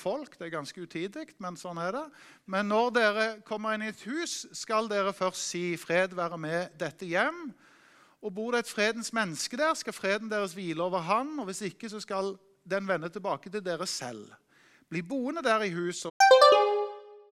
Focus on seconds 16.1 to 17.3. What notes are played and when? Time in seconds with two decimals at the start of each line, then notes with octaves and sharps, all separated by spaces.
16.20 G5
16.31 C5
16.41 D5
16.52 G#4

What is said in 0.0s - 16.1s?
folk. Det er ganske utidig, men sånn er det. Men når dere kommer inn i et hus, skal dere først si 'Fred være med dette hjem'. Og bor det et fredens menneske der, skal freden deres hvile over han, og hvis ikke, så skal den vende tilbake til dere selv. Bli boende der i huset